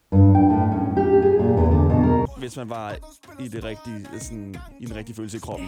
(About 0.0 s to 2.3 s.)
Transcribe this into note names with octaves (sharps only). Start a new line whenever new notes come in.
G2
G5
A2
C#4
G4
G#4
A#2
E2
D3
B2
A#4